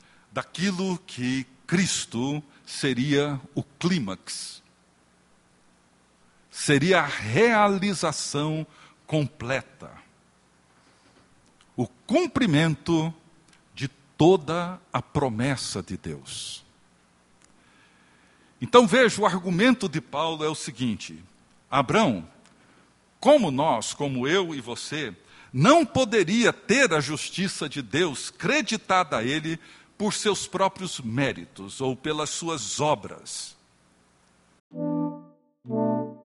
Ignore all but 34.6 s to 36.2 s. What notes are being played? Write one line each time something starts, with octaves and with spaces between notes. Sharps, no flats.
E3 B3 D4
B2 A3 D4